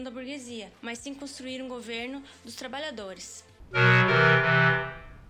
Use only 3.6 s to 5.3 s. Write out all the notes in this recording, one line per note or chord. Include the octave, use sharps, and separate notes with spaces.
B2 F#3 A#4
C3 E3 A#4
C3 E3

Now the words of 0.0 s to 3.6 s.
da burguesia, mas sim construir um governo dos trabalhadores.